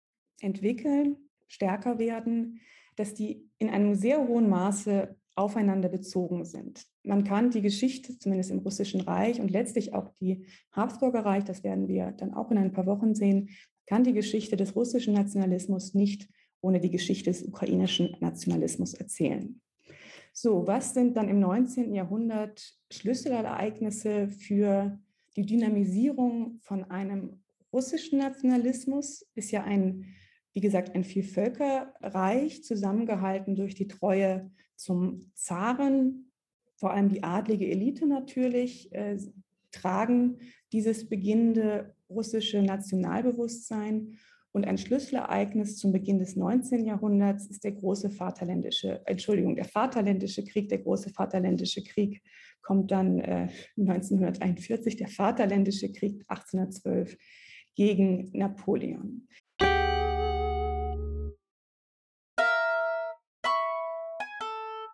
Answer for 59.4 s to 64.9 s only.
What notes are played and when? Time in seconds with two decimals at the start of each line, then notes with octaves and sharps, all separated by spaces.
59.61 D2 G4 G#4 F#5 G5
62.38 A#4 E5 F5
63.44 E5 B5 C#6
64.20 G#5
64.41 A4